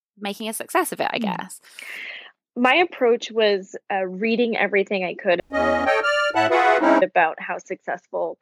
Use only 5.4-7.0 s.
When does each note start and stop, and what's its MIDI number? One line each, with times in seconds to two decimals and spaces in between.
5.53 5.84 40
5.53 5.84 61
5.53 5.84 75
5.86 6.00 69
5.86 6.00 73
5.86 6.00 75
5.86 6.00 79
6.03 6.30 74
6.03 6.30 89
6.35 6.47 45
6.35 6.47 64
6.35 6.47 76
6.35 6.47 78
6.35 6.47 81
6.35 6.47 90
6.50 6.77 65
6.50 6.77 66
6.50 6.77 68
6.50 6.77 71
6.50 6.77 76
6.50 6.77 78
6.80 6.98 56
6.80 6.98 60
6.80 6.98 61
6.80 6.98 63
6.80 6.98 64